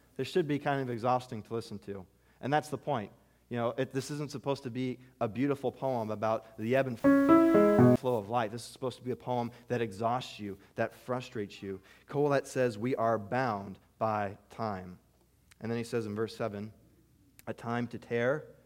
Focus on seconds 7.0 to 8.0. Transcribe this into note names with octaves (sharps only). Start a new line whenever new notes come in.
C#4
E4
G#3
B2